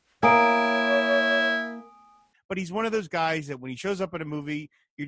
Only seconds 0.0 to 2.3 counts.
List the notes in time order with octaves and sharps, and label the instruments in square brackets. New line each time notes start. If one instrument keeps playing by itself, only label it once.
[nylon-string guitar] A#3 [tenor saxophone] E4 [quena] C#5 [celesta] G#5 D#6 D7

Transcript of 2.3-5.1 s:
But he's one of those guys that when he shows up in a movie, you're